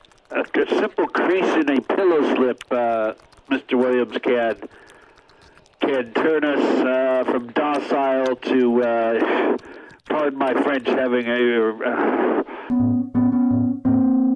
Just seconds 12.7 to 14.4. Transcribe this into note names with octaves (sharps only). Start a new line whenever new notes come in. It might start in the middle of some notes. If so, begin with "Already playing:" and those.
Already playing: B3 C#4
A2
A2 B3 C#4
B3 C#4
A2
A2 A#3 C4